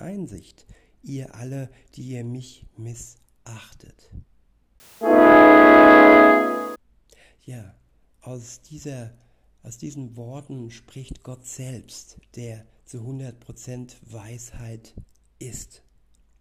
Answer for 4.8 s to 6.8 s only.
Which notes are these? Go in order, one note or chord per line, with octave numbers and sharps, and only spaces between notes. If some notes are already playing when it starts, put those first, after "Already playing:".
A3 B3 C#4 D#4 F4 G#4